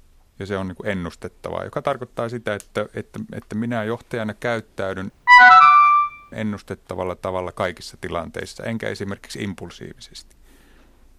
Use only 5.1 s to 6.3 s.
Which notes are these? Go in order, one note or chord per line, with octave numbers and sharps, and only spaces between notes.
B5
F#5
E6
D6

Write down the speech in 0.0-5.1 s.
ja se on niin kuin ennustettavaa, joka tarkoittaa sitä, että, että, että minä johtajana käyttäydyn